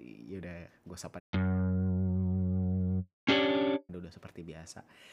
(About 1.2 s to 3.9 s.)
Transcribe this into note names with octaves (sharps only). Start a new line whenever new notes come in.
F#2
C#4 D4 G4 C#5 D5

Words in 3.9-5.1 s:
dulu seperti biasa.